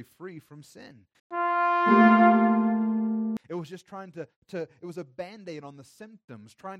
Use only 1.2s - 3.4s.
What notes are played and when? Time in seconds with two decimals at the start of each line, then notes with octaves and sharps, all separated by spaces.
1.33 F4
1.86 A3 A#3 G4